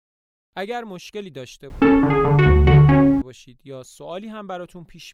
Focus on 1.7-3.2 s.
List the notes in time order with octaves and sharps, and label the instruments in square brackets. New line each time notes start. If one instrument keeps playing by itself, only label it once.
[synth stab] C#4 A4
D3
G#4
D3
F#4
D2
D3 F#4
C#4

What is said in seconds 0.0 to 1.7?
اگر مشکلی داشته